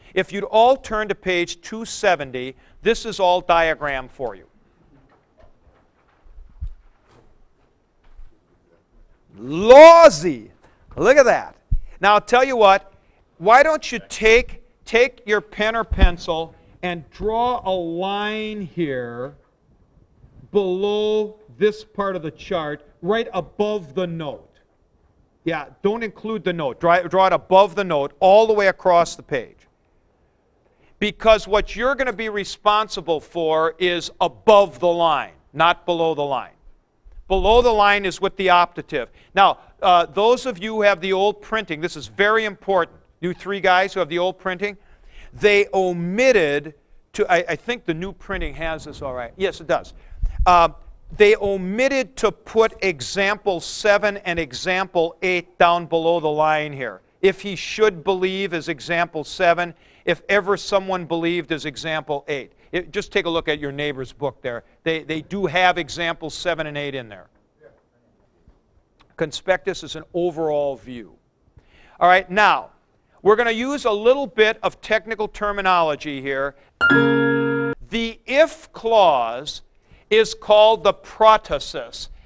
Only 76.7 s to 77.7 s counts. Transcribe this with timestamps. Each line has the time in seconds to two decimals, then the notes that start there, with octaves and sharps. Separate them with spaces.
76.81 F6
76.90 C#3 A#3 G#6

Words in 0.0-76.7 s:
if you'd all turn to page 270, this is all diagram for you. Lawsy. Look at that. Now, I'll tell you what, why don't you take, take your pen or pencil and draw a line here below this part of the chart, right above the note. Yeah, don't include the note. Draw, draw it above the note, all the way across the page. Because what you're going to be responsible for is above the line, not below the line. Below the line is with the optative. Now, uh, those of you who have the old printing, this is very important. You three guys who have the old printing, they omitted to, I, I think the new printing has this all right. Yes, it does. Uh, they omitted to put example 7 and example 8 down below the line here. If he should believe is example 7, if ever someone believed is example 8. It, just take a look at your neighbor's book there. They, they do have examples 7 and 8 in there. Conspectus is an overall view. All right, now, we're going to use a little bit of technical terminology here.